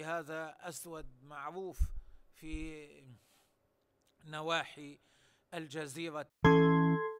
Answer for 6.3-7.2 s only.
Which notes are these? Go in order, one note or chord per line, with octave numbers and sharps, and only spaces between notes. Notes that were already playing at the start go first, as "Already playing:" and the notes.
E3 C#4 A4 C6 G#6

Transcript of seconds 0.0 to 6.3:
هذا أسود معروف في نواحي الجزيرة